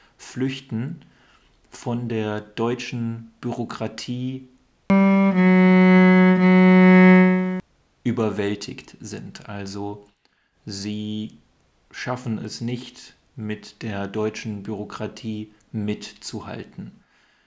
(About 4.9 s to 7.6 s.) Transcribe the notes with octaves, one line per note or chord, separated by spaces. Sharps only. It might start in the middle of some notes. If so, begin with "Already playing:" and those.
Already playing: G3
F#3
F#3